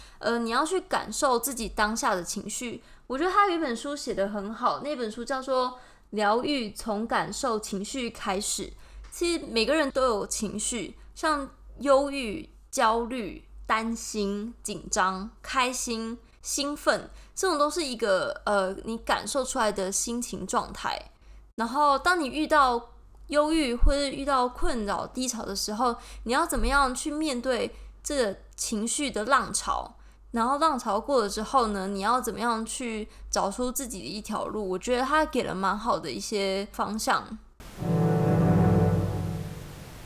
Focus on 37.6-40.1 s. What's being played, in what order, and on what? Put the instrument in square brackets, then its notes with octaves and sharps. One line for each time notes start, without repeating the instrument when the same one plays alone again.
[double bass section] A#1 G2 D3 E3 F#3